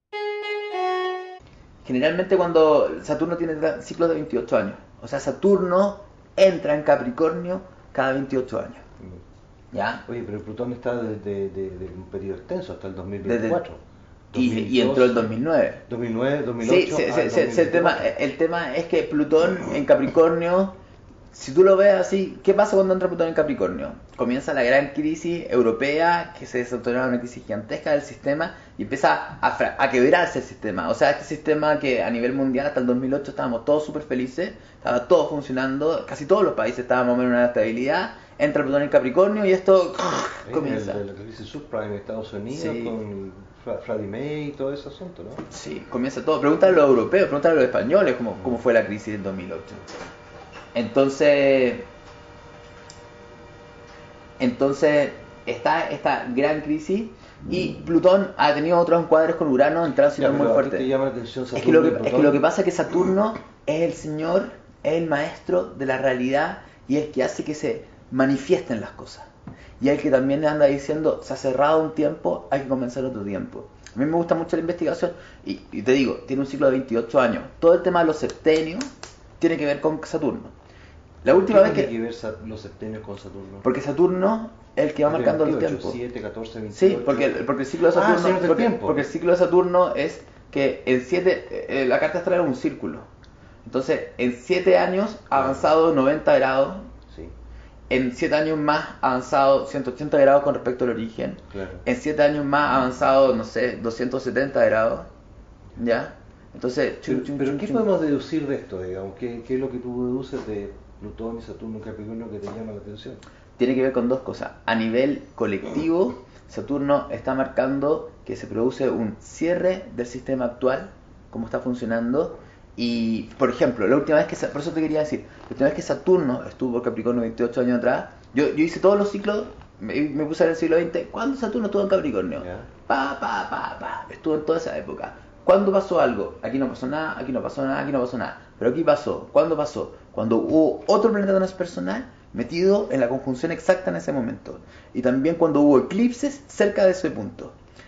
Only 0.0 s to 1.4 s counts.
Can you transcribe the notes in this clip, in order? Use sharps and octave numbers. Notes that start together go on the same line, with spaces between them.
G#4
G#4
F#4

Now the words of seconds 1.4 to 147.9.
Generalmente cuando Saturno tiene ciclos de 28 años, o sea, Saturno entra en Capricornio cada 28 años. ¿Ya? Oye, pero Plutón está desde de, de un periodo extenso hasta el 2024. Y, y entró el 2009. 2009, 2008. Sí, el, tema, 2024. el tema es que Plutón en Capricornio, si tú lo ves así, ¿qué pasa cuando entra Plutón en Capricornio? Comienza la gran crisis europea, que se desatorna una crisis gigantesca del sistema y empieza a, a quebrarse el sistema. O sea, este sistema que a nivel mundial hasta el 2008 estábamos todos súper felices, estaba todo funcionando, casi todos los países estábamos en una estabilidad, entra Plutón en Capricornio y esto Eh, comienza. La crisis subprime en Estados Unidos Sí. con Freddie May y todo ese asunto, ¿no? Sí, comienza todo. Pregúntale a los europeos, pregúntale a los españoles cómo, cómo fue la crisis del 2008. Entonces, entonces está esta gran crisis y Plutón ha tenido otros encuadres con Urano en tránsito muy pero ¿a ti fuerte. te llama la atención Es que, lo que, es Plutón? que lo que pasa es que Saturno es el señor, es el maestro de la realidad y es que hace que se manifiesten las cosas. Y el que también anda diciendo, se ha cerrado un tiempo, hay que comenzar otro tiempo. A mí me gusta mucho la investigación y, y te digo, tiene un ciclo de 28 años. Todo el tema de los septenios tiene que ver con Saturno. La última ¿Qué vez tiene que... que ver los septenios con Saturno? Porque Saturno es el que va de marcando el 28, tiempo. 7, 14, 28. Sí, porque, porque el ciclo de Ah, Saturno, del porque, tiempo. porque el ciclo de Saturno es que en siete, eh, la carta astral es un círculo. Entonces, en 7 años ha avanzado 90 grados, Sí, en 7 años más ha avanzado 180 grados con respecto al origen, claro. en 7 años más ha avanzado, no sé, 270 grados, ¿ya? Entonces, chun, Pero, chun, pero chun, ¿qué podemos deducir de esto, digamos? ¿Qué, qué es lo que tú deduces de Plutón y Saturno en Capricornio que te llama la atención? tiene que ver con dos cosas. A nivel colectivo, Saturno está marcando que se produce un cierre del sistema actual, como está funcionando. Y, por ejemplo, la última vez que, por eso te quería decir, la última vez que Saturno estuvo por Capricornio 28 años atrás, yo, yo hice todos los ciclos, me, me puse en el siglo XX, ¿cuándo Saturno estuvo en Capricornio? Ya. Pa, pa, pa, pa, estuvo en toda esa época. ¿Cuándo pasó algo? Aquí no pasó nada, aquí no pasó nada, aquí no pasó nada. Pero aquí pasó. ¿Cuándo pasó? Cuando hubo otro planeta transpersonal metido en la conjunción exacta en ese momento. Y también cuando hubo eclipses cerca de ese punto.